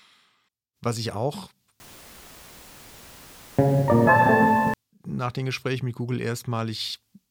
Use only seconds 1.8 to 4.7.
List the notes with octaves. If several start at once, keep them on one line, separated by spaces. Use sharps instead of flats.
C#3
A#2 D5 A#5
C5 E5 A5
A3 C4